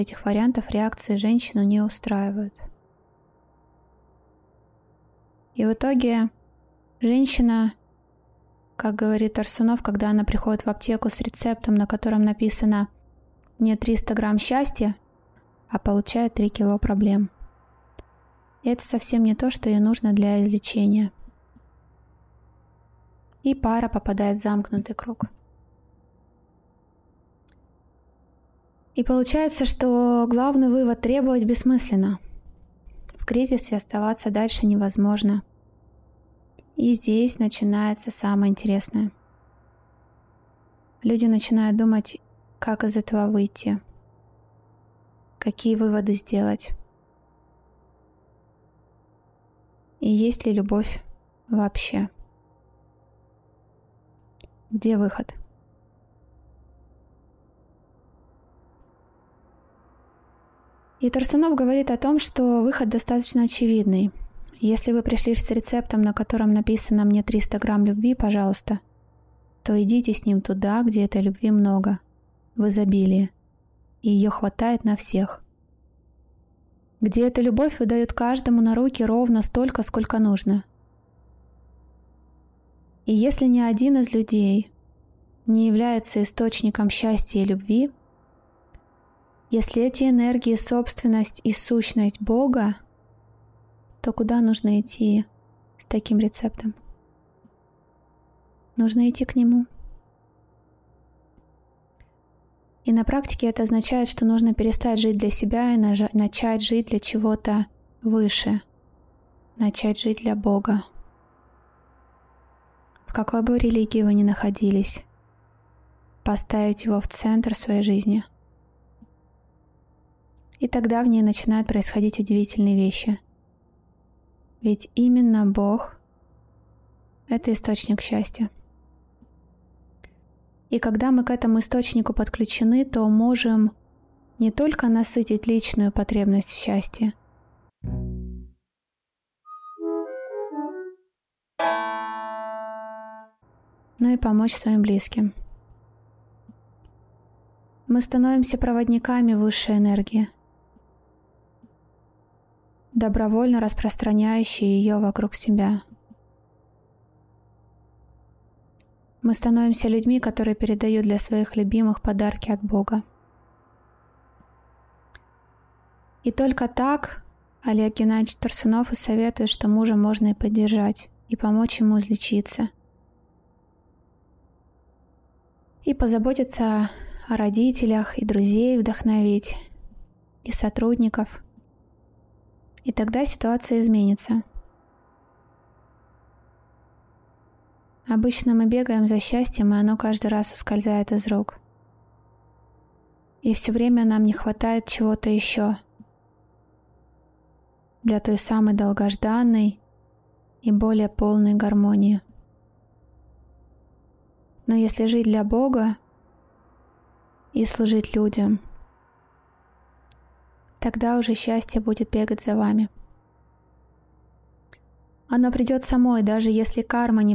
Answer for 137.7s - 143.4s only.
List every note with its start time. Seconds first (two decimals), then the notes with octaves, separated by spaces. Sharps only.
137.84 B1 B2
139.47 D#6
139.78 E4 G#4
140.04 C5 F#5
140.29 G#4 A#4 C5
140.50 D4 D#4 A5
140.65 F#4
141.59 A3 A#3 E4 G#5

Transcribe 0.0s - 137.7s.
этих вариантов реакции женщину не устраивают. И в итоге женщина как говорит Арсунов, когда она приходит в аптеку с рецептом, на котором написано «не 300 грамм счастья», а получает 3 кило проблем. И это совсем не то, что ей нужно для излечения. И пара попадает в замкнутый круг. И получается, что главный вывод– требовать бессмысленно. В кризисе оставаться дальше невозможно– и здесь начинается самое интересное. Люди начинают думать, как из этого выйти, какие выводы сделать. И есть ли любовь вообще? Где выход? И Тарсунов говорит о том, что выход достаточно очевидный– если вы пришли с рецептом, на котором написано «мне 300 грамм любви, пожалуйста», то идите с ним туда, где этой любви много, в изобилии, и ее хватает на всех. Где эта любовь выдают каждому на руки ровно столько, сколько нужно. И если ни один из людей не является источником счастья и любви, если эти энергии, собственность и сущность Бога– то куда нужно идти с таким рецептом? Нужно идти к нему. И на практике это означает, что нужно перестать жить для себя и начать жить для чего-то выше, начать жить для Бога. Какой бы религии вы ни находились, поставить его в центр своей жизни. И тогда в ней начинают происходить удивительные вещи– ведь именно Бог– это источник счастья. И когда мы к этому источнику подключены, то можем не только насытить личную потребность в счастье,